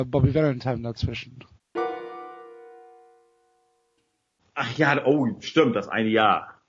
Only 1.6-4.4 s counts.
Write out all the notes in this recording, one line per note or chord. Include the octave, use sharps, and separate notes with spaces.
F4 A#4 B4 F#5 D6